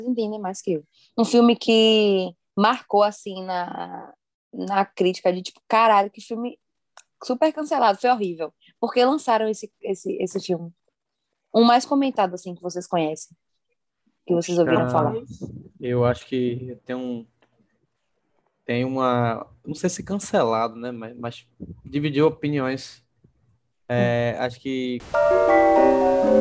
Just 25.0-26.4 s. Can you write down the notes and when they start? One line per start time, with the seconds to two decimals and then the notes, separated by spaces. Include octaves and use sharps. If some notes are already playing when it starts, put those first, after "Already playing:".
25.14 D5 E5 A#5 D6 F6
25.31 F#4 A#4
25.47 E4 D5 G5 C#6 B6
25.76 C4 G4 C#5 D#5 A#5
26.01 C#5 F#5
26.23 A3 D4 G4 C5